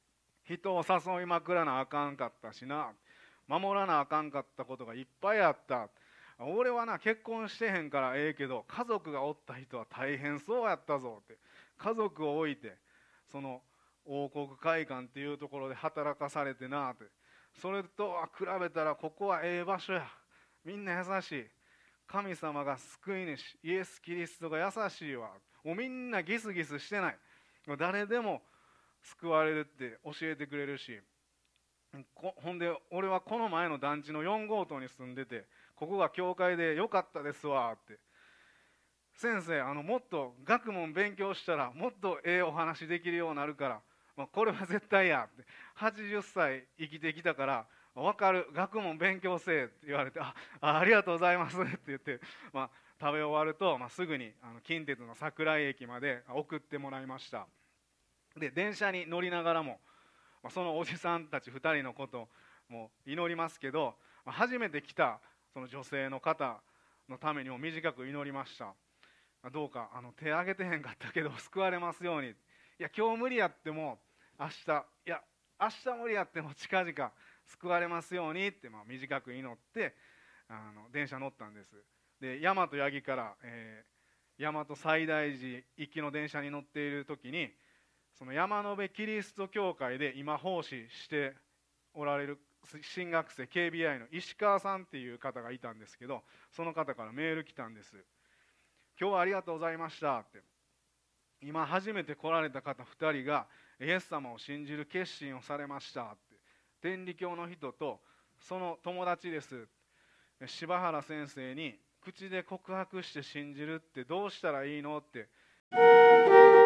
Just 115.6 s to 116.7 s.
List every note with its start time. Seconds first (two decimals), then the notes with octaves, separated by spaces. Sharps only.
115.75 A#4 F#5
116.30 G4 A#4